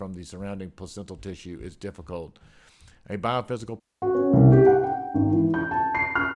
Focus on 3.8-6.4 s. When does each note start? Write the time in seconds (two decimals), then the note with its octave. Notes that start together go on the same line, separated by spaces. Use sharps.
4.02 F#4
4.15 C#4
4.33 C2
4.52 G4
4.67 F#5
4.84 G5
5.14 G#1
5.32 E3
5.54 G6
5.71 A5
5.95 C7
6.15 F6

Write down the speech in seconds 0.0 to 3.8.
from the surrounding placental tissue is difficult. A biophysical